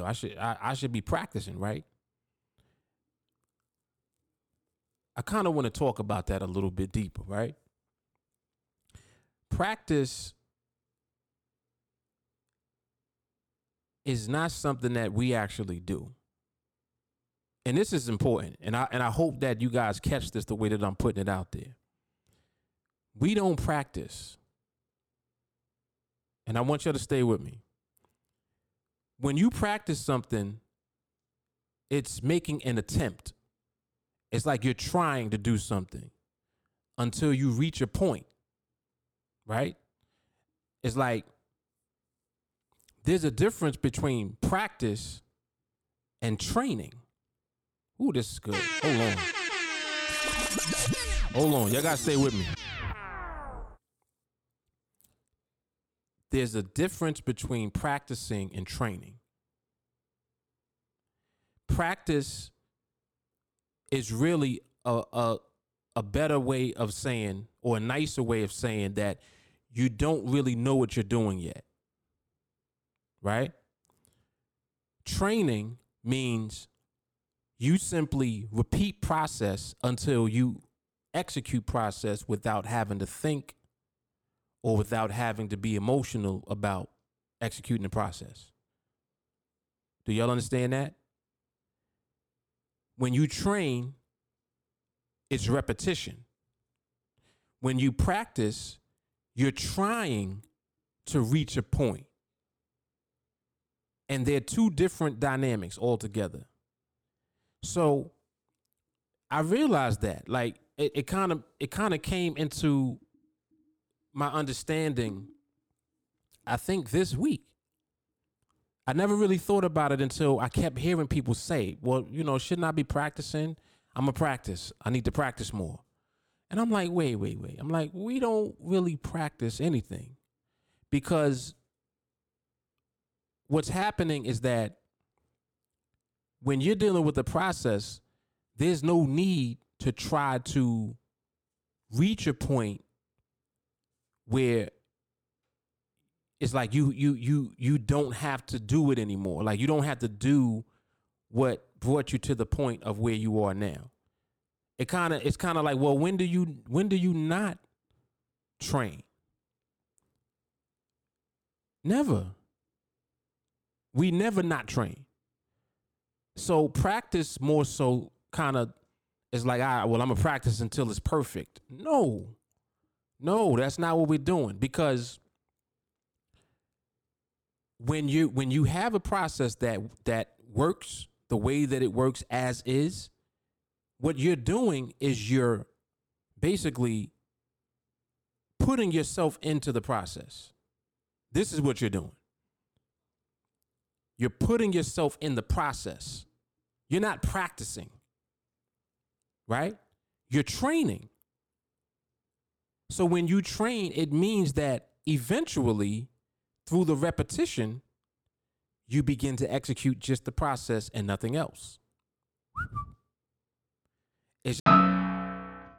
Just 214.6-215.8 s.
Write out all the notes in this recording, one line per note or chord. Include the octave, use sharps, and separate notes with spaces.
B1 F#2 E5 D#6 E6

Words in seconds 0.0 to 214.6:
I should I, I should be practicing, right? I kind of want to talk about that a little bit deeper, right? practice is not something that we actually do. And this is important. And I and I hope that you guys catch this the way that I'm putting it out there. We don't practice. And I want you to stay with me. When you practice something, it's making an attempt. It's like you're trying to do something until you reach a point right? It's like there's a difference between practice and training. Ooh, this is good. Hold on. Hold on. Y'all gotta stay with me. There's a difference between practicing and training. Practice is really a, a, a better way of saying or a nicer way of saying that you don't really know what you're doing yet. Right? Training means you simply repeat process until you execute process without having to think or without having to be emotional about executing the process. Do y'all understand that? When you train, it's repetition. When you practice, you're trying to reach a point. And they're two different dynamics altogether. So I realized that. Like it kind of it kind of came into my understanding I think this week. I never really thought about it until I kept hearing people say, well, you know, shouldn't I be practicing? I'm a practice. I need to practice more. And I'm like, wait, wait, wait. I'm like, we don't really practice anything because what's happening is that when you're dealing with the process, there's no need to try to reach a point where it's like you you you you don't have to do it anymore. Like you don't have to do what brought you to the point of where you are now. It kind of it's kind of like, well, when do you when do you not train? Never. We never not train. So practice more so kind of is like, all right, well, I'm gonna practice until it's perfect. No, no, that's not what we're doing because when you when you have a process that that works the way that it works as is, what you're doing is you're basically putting yourself into the process. This is what you're doing. You're putting yourself in the process. You're not practicing, right? You're training. So when you train, it means that eventually, through the repetition, you begin to execute just the process and nothing else. It's